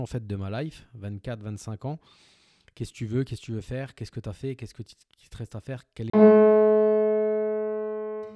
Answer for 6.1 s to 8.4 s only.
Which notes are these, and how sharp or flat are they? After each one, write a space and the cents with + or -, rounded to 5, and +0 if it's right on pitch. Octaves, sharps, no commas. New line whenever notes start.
A3 -45